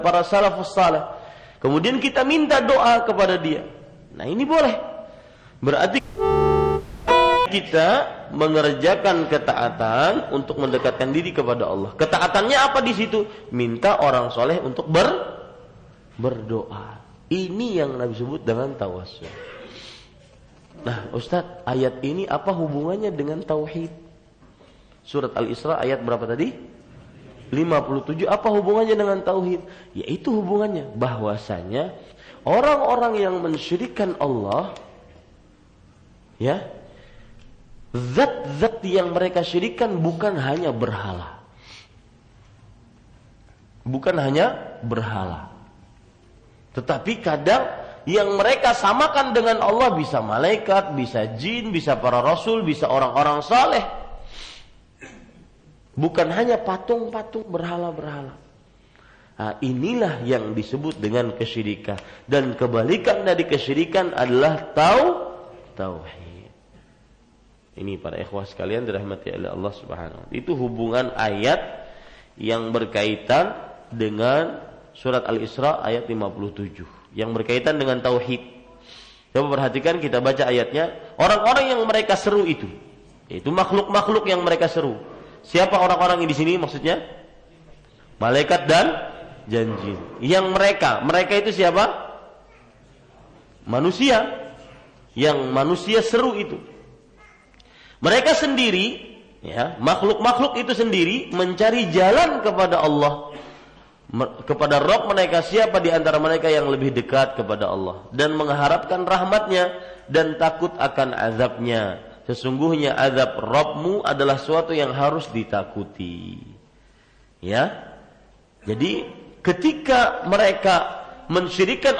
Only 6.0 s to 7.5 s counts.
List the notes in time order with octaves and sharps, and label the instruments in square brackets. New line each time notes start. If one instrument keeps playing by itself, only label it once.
[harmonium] D2 G4 A4
[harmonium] F4 E5 [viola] B4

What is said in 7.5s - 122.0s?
kita mengerjakan ketaatan untuk mendekatkan diri kepada Allah. Ketaatannya apa di situ? Minta orang soleh untuk ber berdoa. Ini yang Nabi sebut dengan tawasul. Nah, Ustadz, ayat ini apa hubungannya dengan tauhid? Surat Al-Isra ayat berapa tadi? 57 apa hubungannya dengan tauhid? Yaitu hubungannya bahwasanya orang-orang yang mensyirikan Allah ya Zat-zat yang mereka syirikan bukan hanya berhala. Bukan hanya berhala. Tetapi kadang yang mereka samakan dengan Allah bisa malaikat, bisa jin, bisa para rasul, bisa orang-orang saleh. Bukan hanya patung-patung berhala-berhala. Nah, inilah yang disebut dengan kesyirikan dan kebalikan dari kesyirikan adalah tau tauhid. Ini para ikhwah sekalian dirahmati oleh Allah Subhanahu wa Itu hubungan ayat yang berkaitan dengan surat Al-Isra ayat 57 yang berkaitan dengan tauhid. Coba perhatikan kita baca ayatnya, orang-orang yang mereka seru itu, itu makhluk-makhluk yang mereka seru. Siapa orang-orang yang di sini maksudnya? Malaikat dan janji. Yang mereka, mereka itu siapa? Manusia. Yang manusia seru itu. Mereka sendiri, ya, makhluk-makhluk itu sendiri mencari jalan kepada Allah kepada Rob mereka siapa di antara mereka yang lebih dekat kepada Allah? Dan mengharapkan rahmatnya dan takut akan azabnya. Sesungguhnya azab Robmu adalah suatu yang harus ditakuti. Ya? Jadi ketika mereka mensyirikan